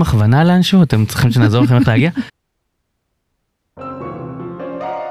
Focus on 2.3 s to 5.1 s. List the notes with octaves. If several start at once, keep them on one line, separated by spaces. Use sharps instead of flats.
F#1 C4 E6
D#1 A#2 E3 C#6
C3
F3
C#4 C5 D5
D5 D#5 F5 F#5 A#5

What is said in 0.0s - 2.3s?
הכוונה לאנשהו, אתם צריכים שנעזור לכם איך להגיע,